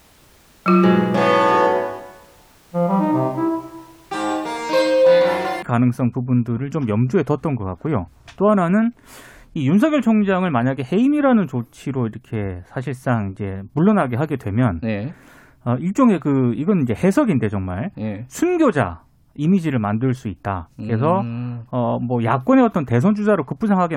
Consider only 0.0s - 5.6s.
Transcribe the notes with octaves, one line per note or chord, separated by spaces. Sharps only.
F#3 F4
G#2 B2 G#3
A2 B3 C#4
C#4 F#4
F3
G3
D#4
C3
E4
G#2 G4
A#3
D#4 C5
F3 B3
F#2 F4
F4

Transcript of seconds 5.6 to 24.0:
가능성 부분들을 좀 염두에 뒀던 것 같고요. 또 하나는 이 윤석열 총장을 만약에 해임이라는 조치로 이렇게 사실상 이제 물러나게 하게 되면 네. 어, 일종의 그 이건 이제 해석인데 정말 예. 순교자 이미지를 만들 수 있다. 그래서 음. 어, 뭐, 야권의 어떤 대선 주자로 급부상하게